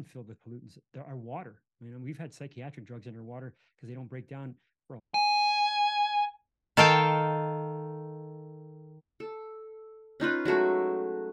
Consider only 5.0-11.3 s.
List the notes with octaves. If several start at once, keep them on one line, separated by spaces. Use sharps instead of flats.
G#5
D#3 A4 F5 G5
A4
C#4 D#4 F4 B4
F#3 G#3 A3 F#4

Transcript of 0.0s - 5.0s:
filled with pollutants, there, our water, you know, we've had psychiatric drugs in our water because they don't break down for a